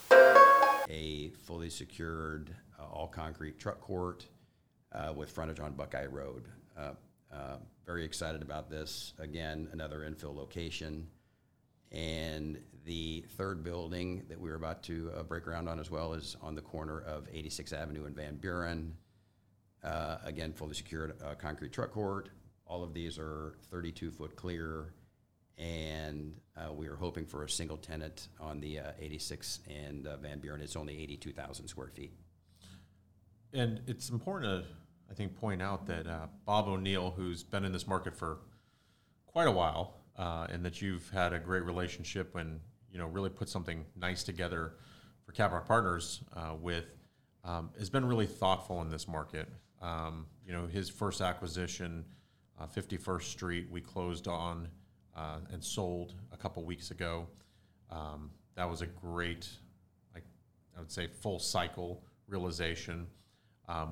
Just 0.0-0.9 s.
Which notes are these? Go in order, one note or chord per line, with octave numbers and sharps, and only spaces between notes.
C3 A#3 C5
C#5
G#5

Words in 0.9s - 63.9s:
a fully secured, uh, all concrete truck court uh, with frontage on Buckeye Road. Very excited about this. Again, another infill location. And the third building that we were about to uh, break ground on as well is on the corner of 86th Avenue and Van Buren. Uh, again, fully secured uh, concrete truck court. All of these are 32 foot clear, and uh, we are hoping for a single tenant on the uh, 86 and uh, Van Buren. It's only 82,000 square feet. And it's important to, I think, point out that Bob O'Neill, who's been in this market for quite a while, uh, and that you've had a great relationship and you know really put something nice together for Caprock Partners uh, with, um, has been really thoughtful in this market. Um, you know, his first acquisition, uh, 51st Street, we closed on uh, and sold a couple weeks ago. Um, that was a great, like I would say, full cycle realization. Um,